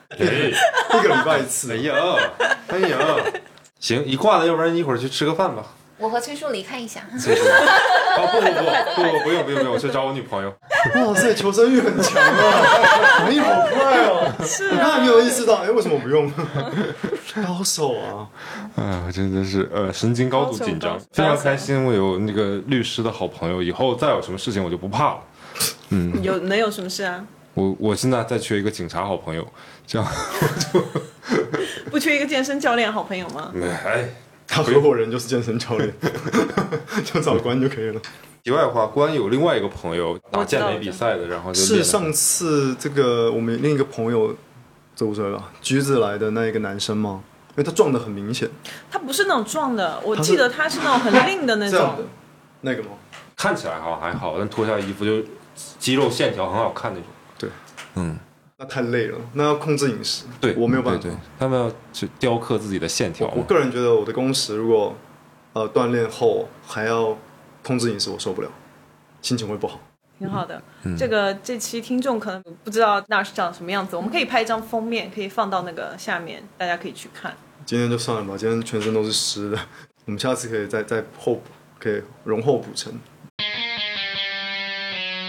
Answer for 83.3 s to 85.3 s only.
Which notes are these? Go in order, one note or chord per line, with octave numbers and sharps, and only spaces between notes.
G#3
B3
A#3
G#3
G3
G3
F#3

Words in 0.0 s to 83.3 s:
一个礼拜一次。哎呀，哎呀，行，一挂的，要不然一会儿去吃个饭吧。我和崔叔离开一下。哦不不不不不不用不用不用，我去找我女朋友。哇塞，求生欲很强啊，反应好快哦。是啊，他还没有意识到，哎，为什么不用？高手啊！哎，呀真的是呃神经高度紧张，非常开心。我有那个律师的好朋友，以后再有什么事情我就不怕了。有能有什么事啊？我我现在在缺一个警察好朋友，这样不缺一个健身教练好朋友吗？哎。他合伙人就是健身教练，就找关就可以了。题外话，关有另外一个朋友打健美比赛的，然后就是上次这个我们另一个朋友，走不是吧？橘子来的那一个男生吗？因为他撞的很明显，他不是那种撞的，我记得他是那种很硬的那种。那个吗？看起来好像还好，但脱下衣服就肌肉线条很好看那种。对，嗯，那太累了，那要控制饮食。对，我没有办法。对对，他们要去雕刻自己的线条我我。个人觉得我的工时如果呃锻炼后还要控制饮食，我受不了，心情会不好。挺好的。嗯这个这期听众可能不知道那是长什么样子，我们可以拍一张封面，可以放到那个下面，大家可以去看。今天就算了吧，今天全身都是湿的，我们下次可以再再后补，可以容后补成。